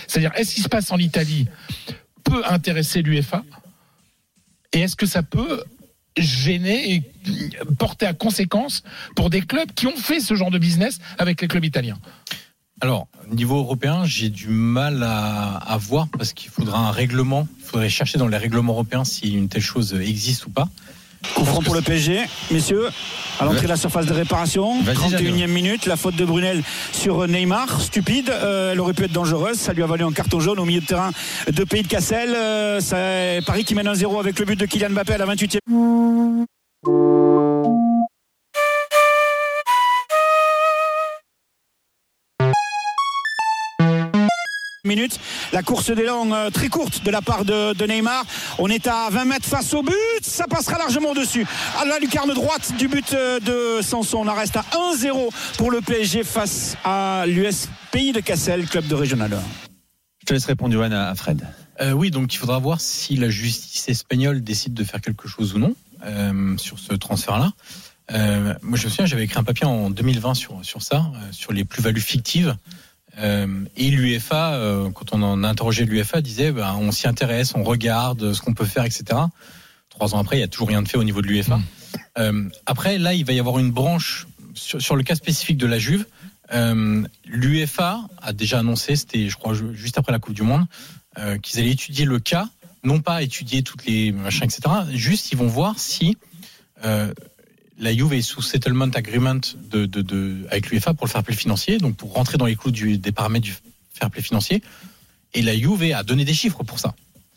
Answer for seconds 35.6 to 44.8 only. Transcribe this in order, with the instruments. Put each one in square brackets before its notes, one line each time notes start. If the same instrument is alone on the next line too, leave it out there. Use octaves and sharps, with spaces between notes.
[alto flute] A#3
[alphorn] D3 [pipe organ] F4
[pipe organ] A#3
[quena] D5
D5
B5
D#5
[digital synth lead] C3
G#5
C#6
A6
A5
E3
G#3
F5
G#6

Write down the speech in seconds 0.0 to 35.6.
C'est-à-dire, est-ce qu'il se passe en Italie peut intéresser l'UEFA? Et est-ce que ça peut gêner et porter à conséquence pour des clubs qui ont fait ce genre de business avec les clubs italiens Alors, niveau européen, j'ai du mal à, à voir parce qu'il faudra un règlement. Il faudrait chercher dans les règlements européens si une telle chose existe ou pas. Coup franc pour le PSG, messieurs. À l'entrée de la surface de réparation, Vas-y, 31e minute, la faute de Brunel sur Neymar, stupide, euh, elle aurait pu être dangereuse, ça lui a valu un carton jaune au milieu de terrain de Pays de Cassel. Euh, c'est Paris qui mène 1-0 avec le but de Kylian Mbappé à la 28e